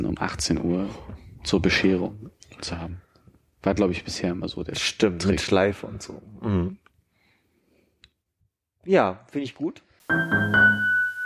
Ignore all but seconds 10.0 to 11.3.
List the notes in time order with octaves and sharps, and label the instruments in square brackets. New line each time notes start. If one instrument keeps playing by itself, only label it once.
[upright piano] E3 G6
G#2 G6
F#6